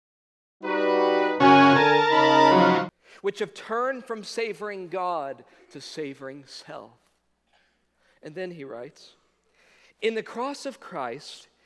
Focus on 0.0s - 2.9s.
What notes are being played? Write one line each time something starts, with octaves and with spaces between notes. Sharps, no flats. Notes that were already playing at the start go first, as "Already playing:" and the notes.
G3 D#4 F#4 B4
F#2 C#3 C#4 F#4 G#5
D3 A#4 A5
C#3 D#4 B5
F3 F#3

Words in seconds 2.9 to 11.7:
which have turned from savoring God to savoring self. And then he writes In the cross of Christ,